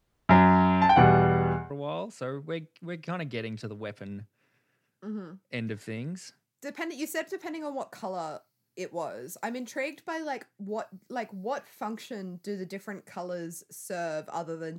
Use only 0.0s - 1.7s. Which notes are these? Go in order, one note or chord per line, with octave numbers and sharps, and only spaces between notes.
F#2 F#3
A5
G5
E2 B2 G3 F#5